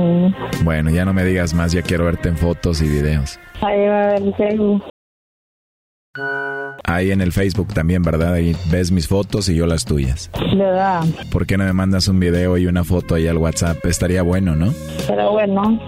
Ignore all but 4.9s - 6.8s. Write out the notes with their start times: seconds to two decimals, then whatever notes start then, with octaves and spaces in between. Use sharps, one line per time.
6.15 C#3 F#6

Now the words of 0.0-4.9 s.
Bueno, ya no me digas más, ya quiero verte en fotos y videos. Ahí va a ver Facebook.